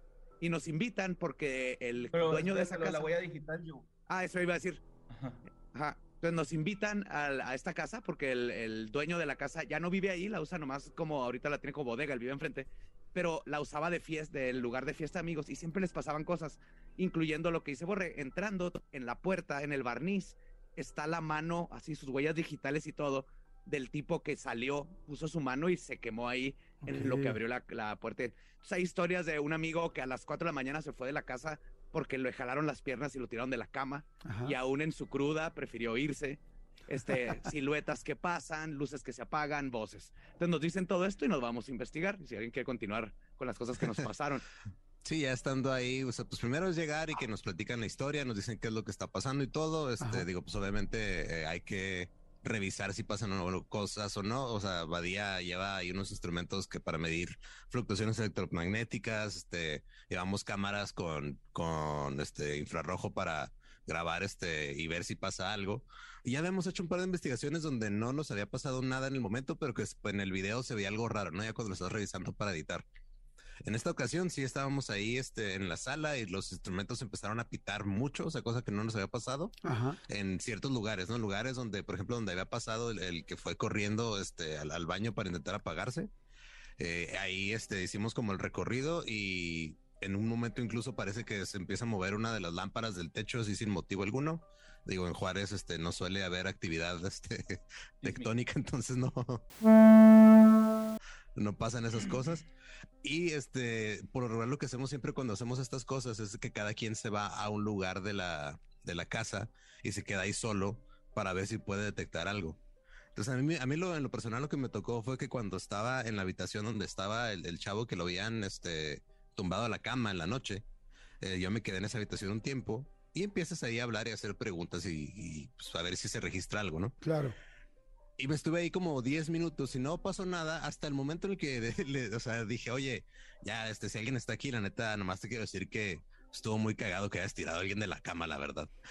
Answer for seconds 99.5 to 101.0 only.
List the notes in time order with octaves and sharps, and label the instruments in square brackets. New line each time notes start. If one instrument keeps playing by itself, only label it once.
[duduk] A3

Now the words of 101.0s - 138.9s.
no pasan esas cosas. Y este, por lo regular lo que hacemos siempre cuando hacemos estas cosas es que cada quien se va a un lugar de la, de la casa y se queda ahí solo para ver si puede detectar algo. Entonces a mí, a mí lo, en lo personal lo que me tocó fue que cuando estaba en la habitación donde estaba el, el chavo que lo habían este, tumbado a la cama en la noche, eh, yo me quedé en esa habitación un tiempo y empiezas ahí a hablar y a hacer preguntas y, y, pues, a ver si se registra algo, ¿no? Claro. Y me estuve ahí como 10 minutos y no pasó nada hasta el momento en el que le- o sea, dije, oye, ya, este, si alguien está aquí, la neta, nomás te quiero decir que estuvo muy cagado que hayas tirado a alguien de la cama, la verdad.